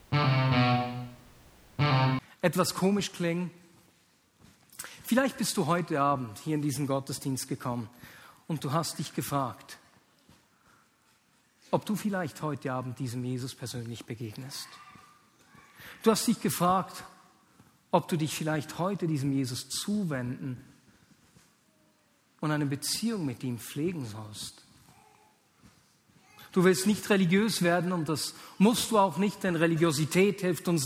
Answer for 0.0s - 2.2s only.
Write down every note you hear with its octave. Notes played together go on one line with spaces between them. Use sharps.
D3
C3
B2
D3
C3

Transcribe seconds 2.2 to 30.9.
etwas komisch klingen. Vielleicht bist du heute Abend hier in diesen Gottesdienst gekommen und du hast dich gefragt, ob du vielleicht heute Abend diesem Jesus persönlich begegnest. Du hast dich gefragt, ob du dich vielleicht heute diesem Jesus zuwenden und eine Beziehung mit ihm pflegen sollst. Du willst nicht religiös werden und das musst du auch nicht, denn Religiosität hilft uns